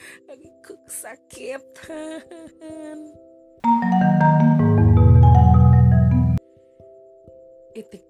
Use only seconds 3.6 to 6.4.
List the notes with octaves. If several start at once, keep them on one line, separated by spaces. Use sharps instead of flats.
A#3 A#5
F#3
F#5
D#3
D#3 A#5
A#3
G#2
E2
B2
E2
G#5
F#3 F#5
B2
F#3
E3
B3